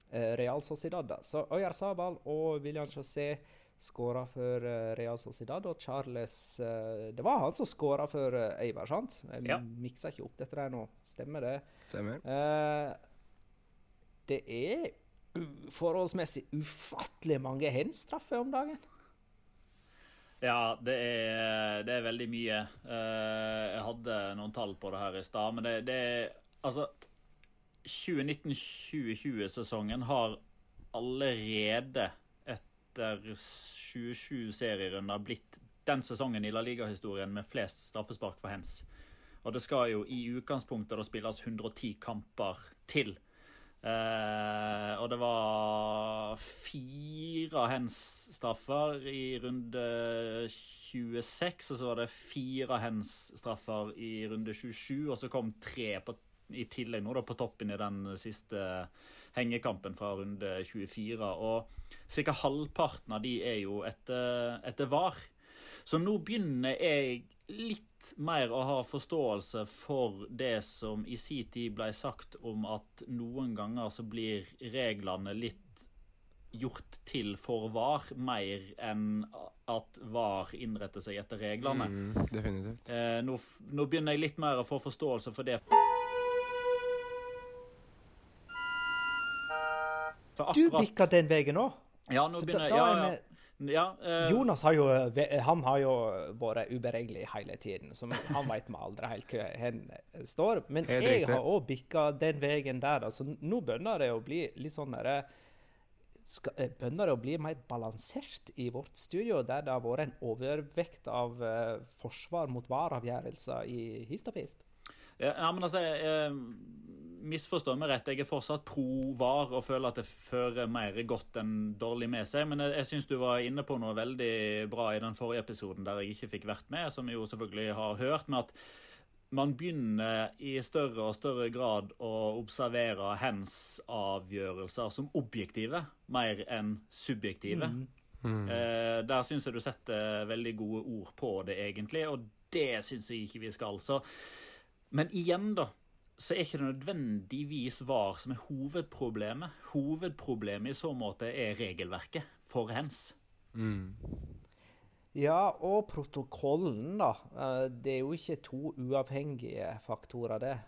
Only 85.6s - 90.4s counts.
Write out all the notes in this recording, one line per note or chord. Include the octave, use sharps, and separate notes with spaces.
G#4 B4 A5 A#5
B5 F6
A#4 D#5 G5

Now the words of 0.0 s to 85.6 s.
Real Sociedad. Så Øyar Sabal og William José skåra for Real Sociedad, og Charles Det var han som skåra for Eibar, sant? Jeg ja. miksa ikke opp dette der nå. Stemmer det? Stemmer. det er forholdsmessig ufattelig mange henstraffer om dagen. Ja, det er, det er, veldig mye. Jeg hadde noen tall på det her i stad, men det, det, er Altså, 2019-2020-sesongen har allerede etter 27 serierunder blitt den sesongen i La Liga-historien med flest straffespark for hens. Og det skal jo i utgangspunktet da spilles 110 kamper til. Eh, og det var fire hens-straffer i runde 26, og så var det fire hens-straffer i runde 27, og så kom tre på i tillegg nå da på toppen i den siste hengekampen fra runde 24. Og ca. halvparten av de er jo etter, etter VAR. Så nå begynner jeg litt mer å ha forståelse for det som i sin tid ble sagt om at noen ganger så blir reglene litt gjort til for VAR, mer enn at VAR innretter seg etter reglene. Mm, definitivt. Eh, nå, nå, begynner jeg litt mer å få forståelse for det.